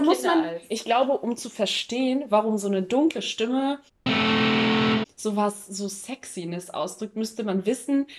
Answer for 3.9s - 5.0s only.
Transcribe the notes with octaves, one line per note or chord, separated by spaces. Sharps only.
A3 C4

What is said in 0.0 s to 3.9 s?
muss man, ich glaube, um zu verstehen, warum so eine dunkle Stimme